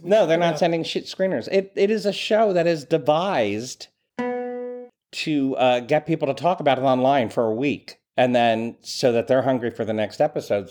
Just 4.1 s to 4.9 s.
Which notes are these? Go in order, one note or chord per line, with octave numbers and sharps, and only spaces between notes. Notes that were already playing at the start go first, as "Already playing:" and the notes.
B3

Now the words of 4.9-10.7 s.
to uh, get people to talk about it online for a week, and then so that they're hungry for the next episode.